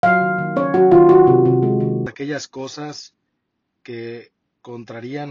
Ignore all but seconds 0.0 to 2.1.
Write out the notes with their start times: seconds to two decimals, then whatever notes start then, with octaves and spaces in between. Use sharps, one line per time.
0.03 F#3 F5
0.21 D#3
0.38 D#3
0.56 C#4 C#5
0.74 F#3 F#4
0.91 D#3 F4
1.09 D#3 F#4
1.27 C3
1.45 C3
1.63 G#3
1.80 D#3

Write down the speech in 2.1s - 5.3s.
aquellas cosas que contrarían